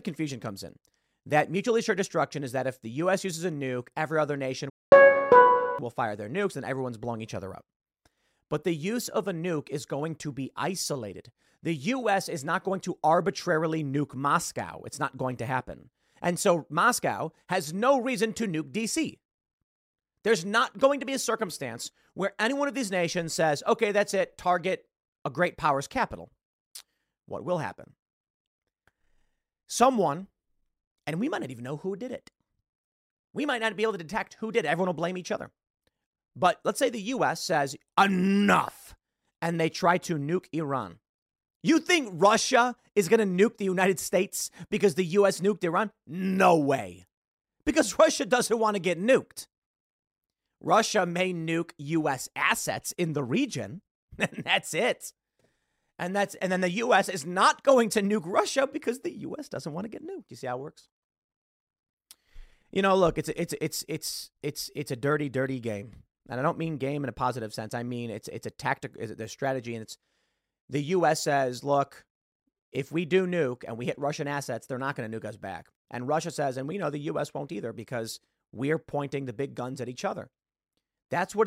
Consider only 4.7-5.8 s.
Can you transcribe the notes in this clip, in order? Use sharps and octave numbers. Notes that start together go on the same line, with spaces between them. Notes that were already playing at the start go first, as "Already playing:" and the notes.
C#5
B4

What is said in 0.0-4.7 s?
confusion comes in, that mutually assured destruction is that if the US uses a nuke, every other nation